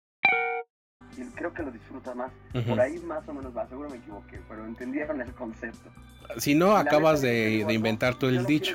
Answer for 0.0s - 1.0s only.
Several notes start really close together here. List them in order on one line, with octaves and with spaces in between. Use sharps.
G5 F#5 A#4